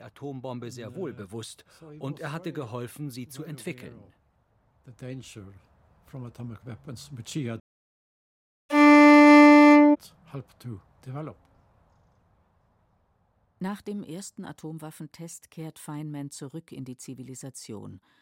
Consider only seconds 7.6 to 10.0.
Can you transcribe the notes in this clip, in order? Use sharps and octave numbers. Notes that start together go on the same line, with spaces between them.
D4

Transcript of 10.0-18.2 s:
Nach dem ersten Atomwaffentest kehrt Feynman zurück in die Zivilisation